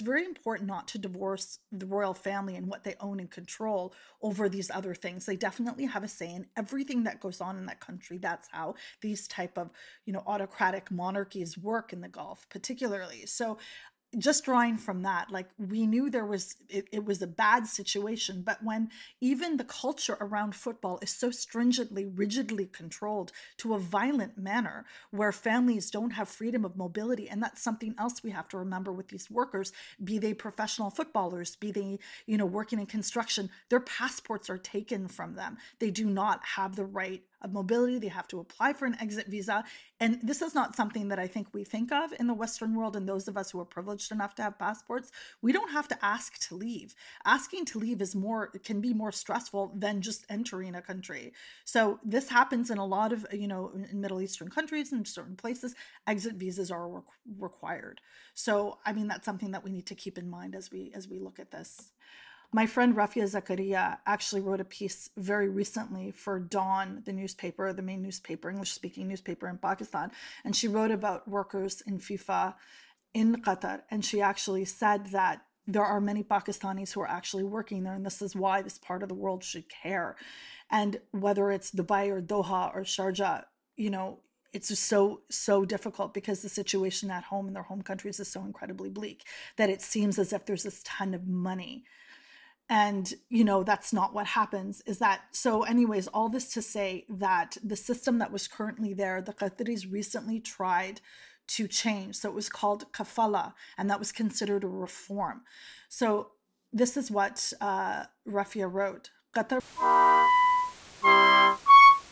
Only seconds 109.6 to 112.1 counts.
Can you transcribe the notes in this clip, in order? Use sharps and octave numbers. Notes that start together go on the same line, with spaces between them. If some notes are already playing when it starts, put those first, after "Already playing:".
A#3 D#4 G4 B5
G3 C4 E4 G4 C6
C#6